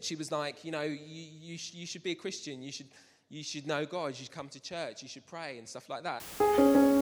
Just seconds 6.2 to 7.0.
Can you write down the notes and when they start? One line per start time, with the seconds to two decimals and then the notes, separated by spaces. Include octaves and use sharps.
6.40 G#4
6.58 C#4
6.75 C#4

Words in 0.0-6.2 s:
She was like, you know, you, you, sh- you should be a Christian. You should, you should know God. You should come to church. You should pray and stuff like that.